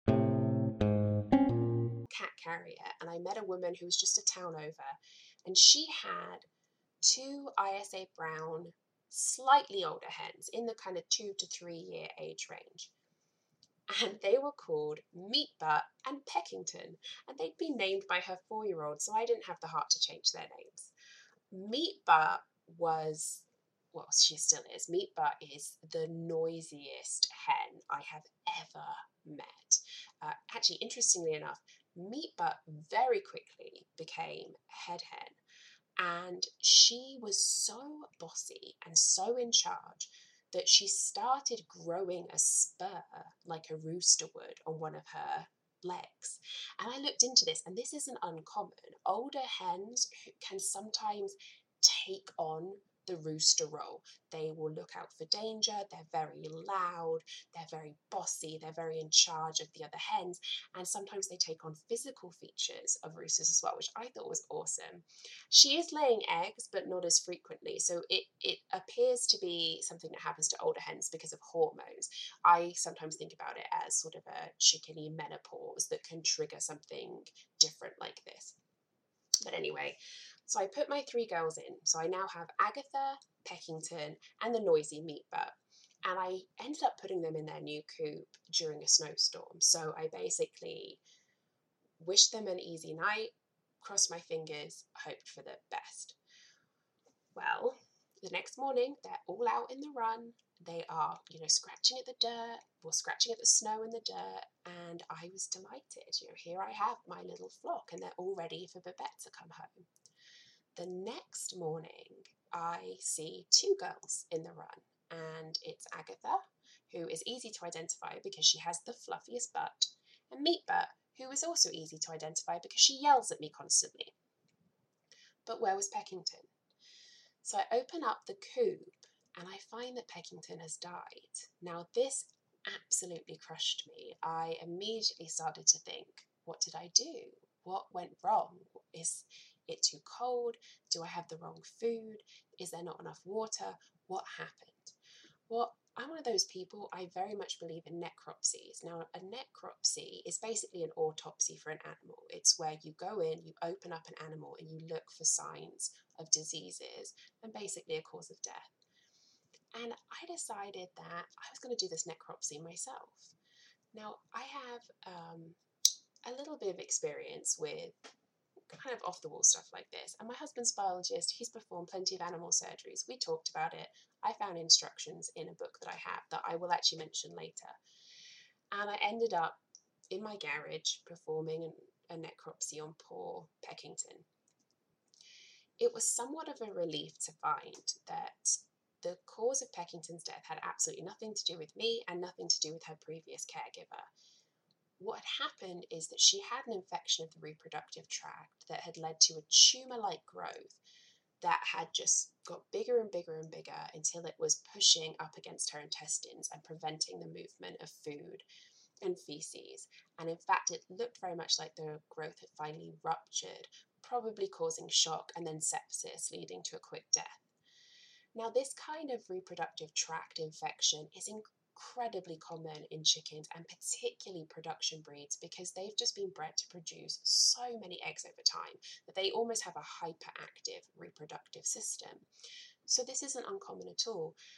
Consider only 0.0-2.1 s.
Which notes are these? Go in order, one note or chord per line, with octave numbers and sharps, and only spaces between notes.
A2 C3
G#2
C4 C#4
A#2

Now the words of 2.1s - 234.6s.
cat carrier. And I met a woman who was just a town over. And she had two ISA brown, slightly older hens in the kind of two to three year age range. And they were called Meatbutt and Peckington, and they'd been named by her four year old, so I didn't have the heart to change their names. Meatbutt was, well, she still is. Meatbutt is the noisiest hen I have ever met. Uh, actually, interestingly enough, Meatbutt very quickly became head hen and she was so bossy and so in charge that she started growing a spur like a rooster would on one of her legs. And I looked into this, and this isn't uncommon. Older hens can sometimes take on the rooster role. They will look out for danger, they're very loud, they're very bossy, they're very in charge of the other hens, and sometimes they take on physical features of roosters as well, which I thought was awesome. She is laying eggs, but not as frequently, so it, it appears to be something that happens to older hens because of hormones. I sometimes think about it as sort of a chickeny menopause that can trigger something different like this. But anyway, so I put my three girls in. So I now have Agatha, Peckington, and the noisy Meatbutt. And I ended up putting them in their new coop during a snowstorm. So I basically wished them an easy night, crossed my fingers, hoped for the best. Well, the next morning, they're all out in the run. They are, you know, scratching at the dirt or scratching at the snow and the dirt. And I was delighted. You know, here I have my little flock, and they're all ready for Babette to come home. The next morning, I see two girls in the run, and it's Agatha, who is easy to identify because she has the fluffiest butt, and Meatbutt, who is also easy to identify because she yells at me constantly. But where was Peckington? So I open up the coop and I find that Peckington has died. Now, this absolutely crushed me. I immediately started to think, what did I do? what went wrong? Is it too cold? Do I have the wrong food? Is there not enough water? What happened? Well, I'm one of those people, I very much believe in necropsies. Now, a necropsy is basically an autopsy for an animal. It's where you go in, you open up an animal, and you look for signs of diseases and basically a cause of death. And I decided that I was going to do this necropsy myself. Now, I have um, a little bit of experience with kind of off the wall stuff like this. And my husband's biologist, he's performed plenty of animal surgeries. We talked about it. I found instructions in a book that I have that I will actually mention later. And I ended up in my garage performing a necropsy on poor Peckington. It was somewhat of a relief to find that the cause of Peckington's death had absolutely nothing to do with me and nothing to do with her previous caregiver what had happened is that she had an infection of the reproductive tract that had led to a tumor like growth that had just got bigger and bigger and bigger until it was pushing up against her intestines and preventing the movement of food and feces. And in fact, it looked very much like the growth had finally ruptured, probably causing shock and then sepsis, leading to a quick death. Now, this kind of reproductive tract infection is incredibly common in chickens and particularly production breeds because they've just been bred to produce so many eggs over time that they almost have a hyperactive reproductive system. So this isn't uncommon at all.